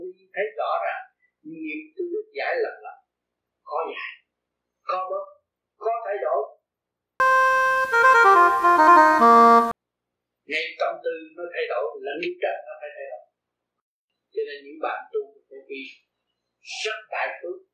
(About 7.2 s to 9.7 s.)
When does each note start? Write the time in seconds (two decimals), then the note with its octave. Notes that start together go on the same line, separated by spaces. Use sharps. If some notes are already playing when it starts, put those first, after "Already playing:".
Already playing: C5
7.92 A#4
8.03 C5
8.14 A#4
8.24 G4
8.35 F4
8.63 F4
8.78 D#4
8.87 F4
8.96 D#4
9.20 A#3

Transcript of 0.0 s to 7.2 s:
vi thấy rõ ràng, nghiệp tôi được giải lần lần có giải có bớt có thay đổi.